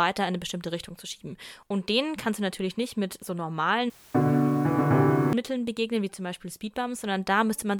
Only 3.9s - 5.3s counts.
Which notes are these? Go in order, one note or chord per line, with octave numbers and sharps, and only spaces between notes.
B2 D3
E3
D3
C3 E3